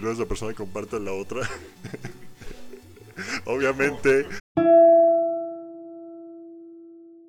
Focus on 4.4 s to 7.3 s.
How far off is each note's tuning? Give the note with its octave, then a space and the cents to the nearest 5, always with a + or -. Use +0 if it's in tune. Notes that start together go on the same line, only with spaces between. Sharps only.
E4 +25